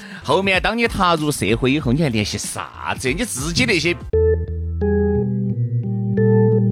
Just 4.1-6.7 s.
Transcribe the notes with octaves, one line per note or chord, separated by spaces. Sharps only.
E2 A4
E2
G3 G#4
B2
A#2
G3
A#2 A4
G3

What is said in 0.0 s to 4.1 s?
后面当你踏入社会以后，你还联系啥子？你自己那些